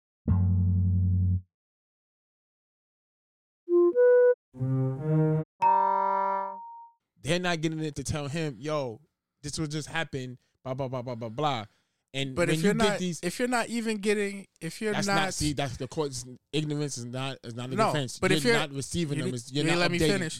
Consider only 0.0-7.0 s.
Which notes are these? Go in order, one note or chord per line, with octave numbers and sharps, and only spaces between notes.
F#2 F3 A3
F4
B4
C3
D#3
G3 A#5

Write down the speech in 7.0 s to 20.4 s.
they're not getting it to tell him, yo, this will just happen, blah blah blah blah blah blah. And But when if you're you get not, these, if you're not even getting, if you're that's not, not, see that's the court's ignorance is not is not a no, defense. but you're if you're not receiving you them, you're you not let me finish.